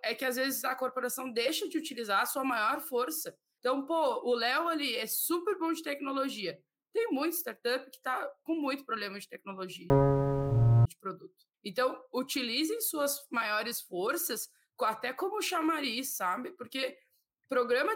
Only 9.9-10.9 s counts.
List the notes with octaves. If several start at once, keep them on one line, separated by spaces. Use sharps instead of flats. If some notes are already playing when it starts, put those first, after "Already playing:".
Already playing: C#3
A#2